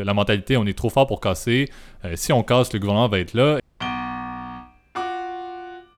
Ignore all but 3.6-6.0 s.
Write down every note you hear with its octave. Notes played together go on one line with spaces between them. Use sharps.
B1 D7 G7
F4 F#4 D6